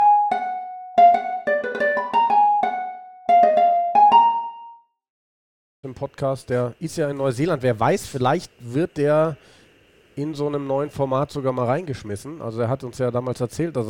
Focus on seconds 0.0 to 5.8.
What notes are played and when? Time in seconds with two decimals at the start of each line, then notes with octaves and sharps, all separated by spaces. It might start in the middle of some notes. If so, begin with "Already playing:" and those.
Already playing: G#5
0.31 F#5
0.98 F5
1.14 F#5
1.47 D5
1.64 B4
1.75 B4
1.80 D5
1.97 B5
2.13 A#5
2.30 G#5
2.63 F#5
3.29 F5
3.43 D#5
3.57 F5
3.95 G#5
4.12 A#5